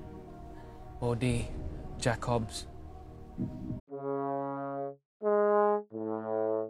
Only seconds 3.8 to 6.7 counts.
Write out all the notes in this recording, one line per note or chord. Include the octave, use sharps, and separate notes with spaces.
C#3
G#3
A2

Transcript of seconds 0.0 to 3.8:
Or D. Jack Hobbs.